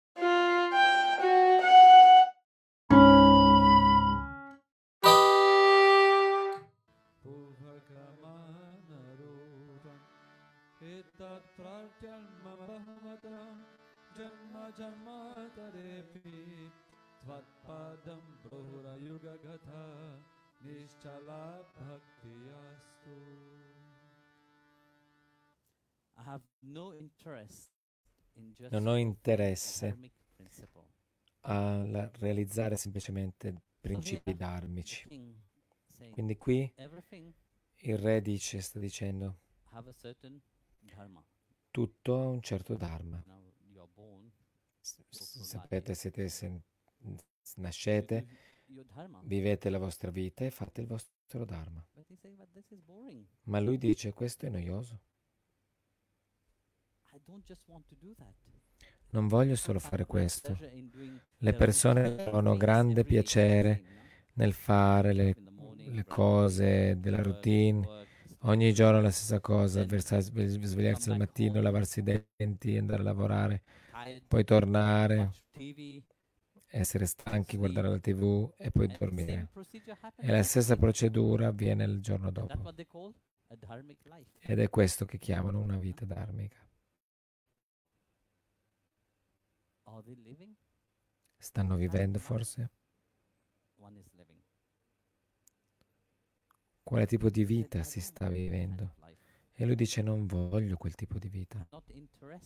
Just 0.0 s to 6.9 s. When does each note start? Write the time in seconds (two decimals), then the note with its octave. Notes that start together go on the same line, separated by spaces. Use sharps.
0.19 F4
0.74 G5
1.20 F#4
1.62 F#5
2.90 C#2 G#2 C#4 B5
5.04 G4 B4 D#5 G5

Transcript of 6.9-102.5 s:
पूर्वकामानरूपम् एतत् प्रार्थ्यं मम बहुमतं जन्म जन्मान्तरेऽपि त्वत्पादं बहुरयुगगथा निश्चला भक्तियास्तु I have no interest in just Non ho interesse dharmic principle. a la- realizzare semplicemente So here principi the dharmici. king saying Quindi qui everything il re dice, sta dicendo, have a certain dharma. tutto ha un certo dharma. Sapete, siete, sen- nascete, vivete la vostra vita e fate il vostro dharma. Ma lui dice, questo è noioso. Non voglio solo fare questo. Le persone trovano things grande piacere nel fare le, le cose della routine, ogni giorno la stessa cosa, svegliarsi al mattino, lavarsi i denti, andare a lavorare, poi tornare, essere stanchi, guardare la tv e poi dormire. E la stessa procedura avviene il giorno dopo. Ed è questo che chiamano una vita dharmica. Stanno vivendo forse? Quale tipo di vita "I si sta vivendo? E lui dice non voglio quel tipo di vita,